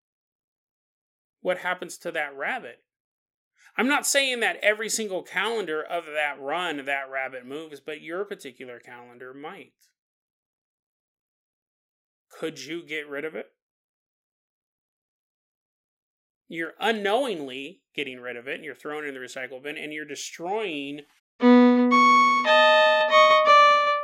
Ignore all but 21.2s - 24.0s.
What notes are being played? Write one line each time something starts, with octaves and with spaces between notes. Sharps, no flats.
B3
C#6
D#5 A5
D#5 C#6
D5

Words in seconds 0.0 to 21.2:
What happens to that rabbit? I'm not saying that every single calendar of that run that rabbit moves, but your particular calendar might. Could you get rid of it? You're unknowingly getting rid of it and you're throwing it in the recycle bin and you're destroying